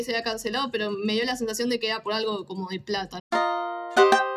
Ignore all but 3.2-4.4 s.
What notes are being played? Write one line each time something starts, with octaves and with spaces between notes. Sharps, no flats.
F4 A#4 D#5
G4 C5 D#5 F#5
G5